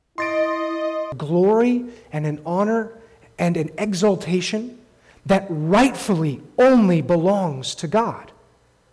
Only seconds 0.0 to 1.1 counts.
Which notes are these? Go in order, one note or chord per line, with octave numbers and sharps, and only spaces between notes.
E4 D#5 C6 A6 D7